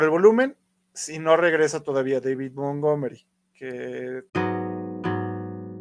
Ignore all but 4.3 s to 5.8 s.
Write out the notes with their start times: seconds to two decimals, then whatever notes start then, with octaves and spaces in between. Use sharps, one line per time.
4.35 G#2 F#3 B3 D#5
5.04 G#2 F#3 B3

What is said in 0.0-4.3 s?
el volumen, si no regresa todavía David Montgomery, que